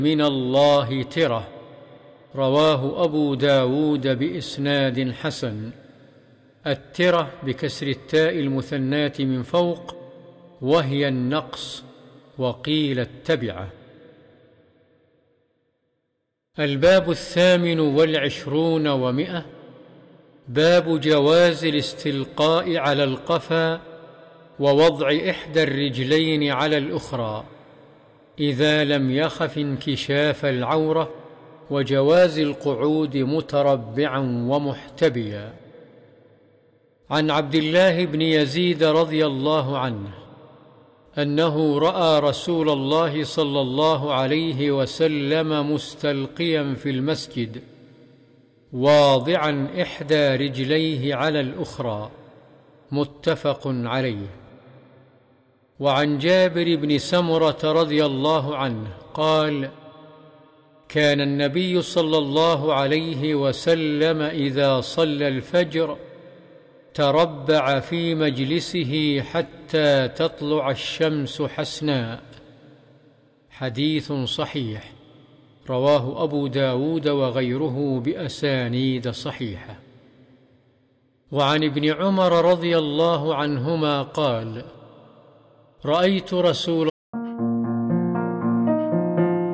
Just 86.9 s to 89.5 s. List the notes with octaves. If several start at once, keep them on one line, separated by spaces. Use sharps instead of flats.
A#3
A#2
A#2
F3
A#3
A#2
D#4
F3
F3